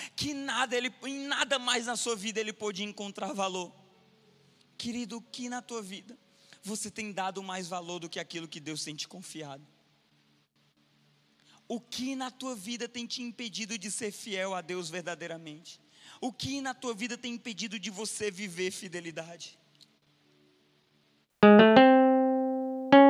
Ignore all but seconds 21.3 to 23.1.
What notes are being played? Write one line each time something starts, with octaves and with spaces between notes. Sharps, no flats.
G#3
A3
C4
C#4